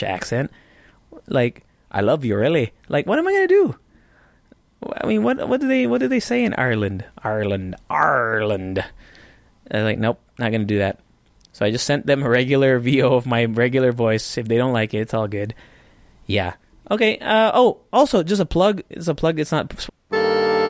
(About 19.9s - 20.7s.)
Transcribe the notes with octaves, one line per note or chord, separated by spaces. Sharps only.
G2 D#3 G3 A#3 A4